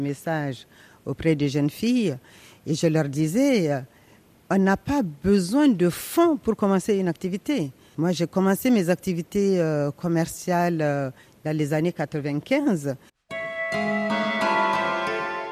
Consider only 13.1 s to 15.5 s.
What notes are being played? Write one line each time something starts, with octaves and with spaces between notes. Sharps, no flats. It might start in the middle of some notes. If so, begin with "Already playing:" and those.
C#5 E5
G#3 F5
A3 D#4 C#5 F5 C#6 F#6
G3 E4 F4 B4 C#5 A5 F6
G4 C5
A4